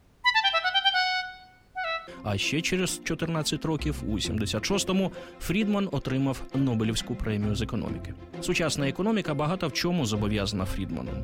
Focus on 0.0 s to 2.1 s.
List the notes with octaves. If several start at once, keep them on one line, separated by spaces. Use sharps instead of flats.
B5
A5
G5
E5
F#5
G5
G5
F#5
F#5
E5